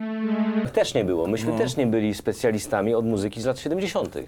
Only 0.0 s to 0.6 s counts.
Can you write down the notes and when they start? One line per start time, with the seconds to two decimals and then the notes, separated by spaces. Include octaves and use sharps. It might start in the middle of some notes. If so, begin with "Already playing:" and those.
Already playing: A3
0.21 G#3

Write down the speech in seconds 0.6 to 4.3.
tak też nie było. Myśmy też nie byli specjalistami od muzyki z lat 70.